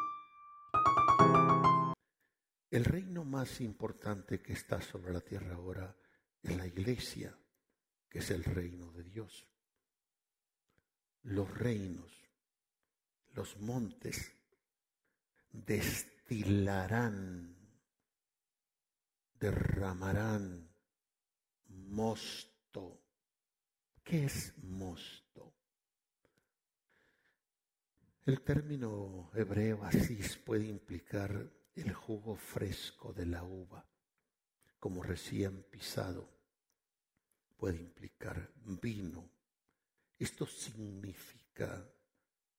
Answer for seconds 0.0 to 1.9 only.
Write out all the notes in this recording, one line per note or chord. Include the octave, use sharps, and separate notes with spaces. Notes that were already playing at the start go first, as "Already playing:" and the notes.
Already playing: D6
D#6
C#6
D6
C#6
C3 E3 G#3 C#6
D6
C#6
C6